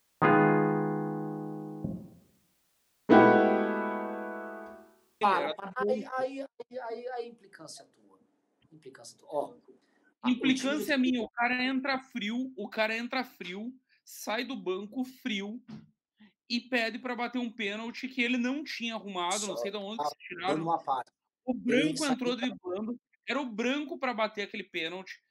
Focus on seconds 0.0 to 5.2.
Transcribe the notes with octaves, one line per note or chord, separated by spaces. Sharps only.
D#3 G#3 B3 F4 G#4
G#3 A3 B3 E4 F#4 G4